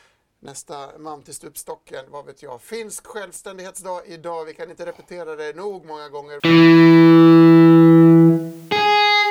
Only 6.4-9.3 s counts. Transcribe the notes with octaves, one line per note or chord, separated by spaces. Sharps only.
E3
G#4